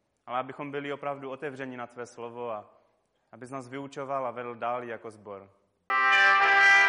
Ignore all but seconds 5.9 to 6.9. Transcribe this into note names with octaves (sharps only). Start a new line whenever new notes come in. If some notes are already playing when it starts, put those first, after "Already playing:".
Already playing: C4 G4
D5
A#3 E4 G4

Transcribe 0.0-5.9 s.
Ale abychom byli opravdu otevřeni na tvé slovo a abys nás vyučoval a vedl dál jako sbor.